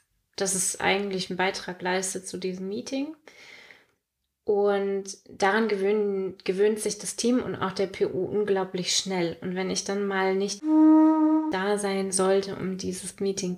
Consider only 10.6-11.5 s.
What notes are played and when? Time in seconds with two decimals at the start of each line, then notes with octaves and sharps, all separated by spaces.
10.61 D#4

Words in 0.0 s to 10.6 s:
dass es eigentlich einen Beitrag leistet zu diesem Meeting. Und daran gewöhnt, gewöhnt sich das Team und auch der PU unglaublich schnell. Und wenn ich dann mal nicht